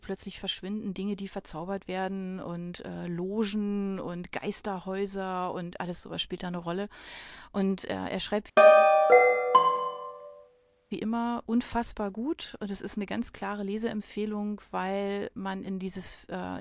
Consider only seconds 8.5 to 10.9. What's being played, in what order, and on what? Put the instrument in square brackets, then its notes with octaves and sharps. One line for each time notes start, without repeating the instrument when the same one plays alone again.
[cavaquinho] D5 D#5 G5
[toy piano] B4 F#5
C6